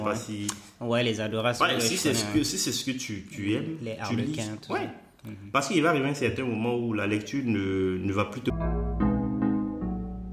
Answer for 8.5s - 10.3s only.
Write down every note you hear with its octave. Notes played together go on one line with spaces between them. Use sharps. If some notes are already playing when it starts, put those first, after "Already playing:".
Already playing: A#1 G#2 E3
A#1 G#2 E3
C#2 B2 G#3 C4 D#4
C#2 B2 G#3 C4 D#4
A#1 A2 F#3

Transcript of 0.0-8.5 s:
pas si... Ouais, les adorations. Ouais, si c'est ce que, si c'est ce que tu, tu aimes, Les tu lis. harlequins, tout Ouais. ça. Parce qu'il va arriver un certain moment où la lecture ne, ne va plus te